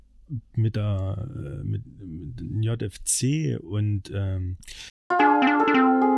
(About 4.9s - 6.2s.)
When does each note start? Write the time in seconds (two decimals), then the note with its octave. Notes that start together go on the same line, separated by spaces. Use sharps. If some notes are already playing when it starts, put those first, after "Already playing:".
5.10 F4
5.19 D4 G#4
5.42 C4
5.47 D4
5.60 A4
5.68 D4
5.74 C4
6.02 G#4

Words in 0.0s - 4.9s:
mit der äh, mit, mit JFC und ähm,